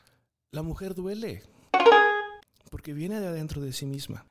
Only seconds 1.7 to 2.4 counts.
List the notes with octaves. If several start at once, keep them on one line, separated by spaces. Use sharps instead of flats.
F#4
F4
A#4
G#4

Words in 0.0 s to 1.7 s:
la mujer duele